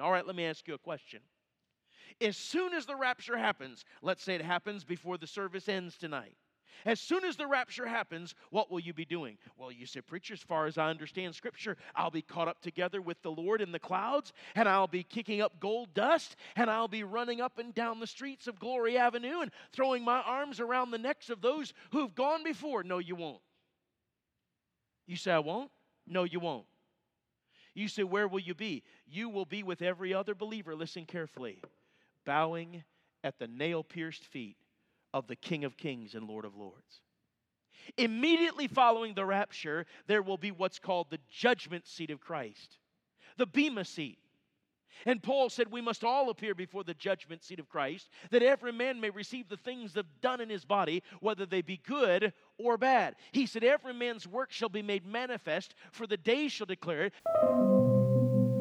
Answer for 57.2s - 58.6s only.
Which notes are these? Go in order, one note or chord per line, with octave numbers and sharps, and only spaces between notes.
E5
D#5
B3 C5
G3
B2
B2
B3
G3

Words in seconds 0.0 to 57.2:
All right, let me ask you a question. As soon as the rapture happens, let's say it happens before the service ends tonight. As soon as the rapture happens, what will you be doing? Well, you say, Preacher, as far as I understand Scripture, I'll be caught up together with the Lord in the clouds, and I'll be kicking up gold dust, and I'll be running up and down the streets of Glory Avenue and throwing my arms around the necks of those who've gone before. No, you won't. You say, I won't? No, you won't. You say, Where will you be? You will be with every other believer, listen carefully, bowing at the nail pierced feet of the King of Kings and Lord of Lords. Immediately following the rapture, there will be what's called the judgment seat of Christ, the Bema seat. And Paul said, We must all appear before the judgment seat of Christ, that every man may receive the things that done in his body, whether they be good or bad. He said, Every man's work shall be made manifest, for the day shall declare it,